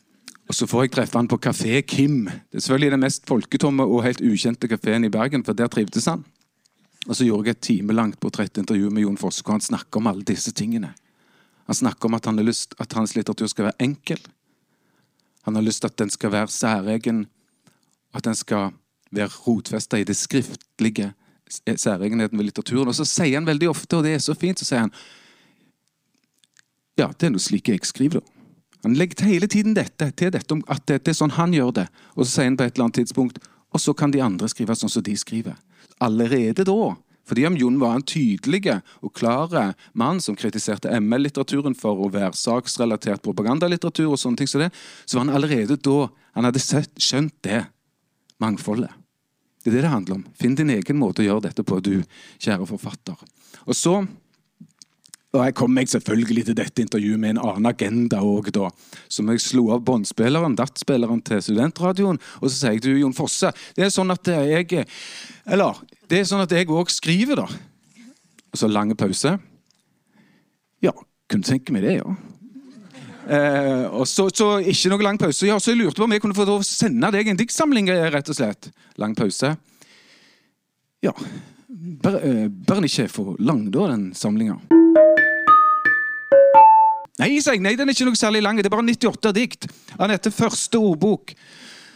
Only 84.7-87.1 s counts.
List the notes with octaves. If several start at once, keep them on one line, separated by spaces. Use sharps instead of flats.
E4
D#5
A6
D#6
A6
C#5
A5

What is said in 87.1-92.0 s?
Nei, sa jeg, nei, den er ikke noe særlig lang. Det er bare 98 dikt Han heter første ordbok.